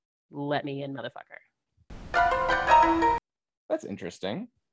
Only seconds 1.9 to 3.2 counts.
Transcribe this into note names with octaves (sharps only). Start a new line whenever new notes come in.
D5 F5 F#5 B5
C5
D5 F#5 G5 B5
C#5 D#5 E5 A#5
E4
A#4